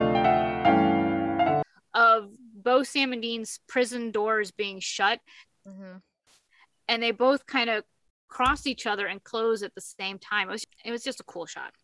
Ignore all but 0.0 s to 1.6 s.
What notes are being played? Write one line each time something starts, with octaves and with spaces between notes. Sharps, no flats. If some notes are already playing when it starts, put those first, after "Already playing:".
Already playing: D2 C3 F3 A3 D4 D#5 F5
G5
E5 F#5
G2 E3 A3 C#4 F5 G5
F5
D3 E5 F#5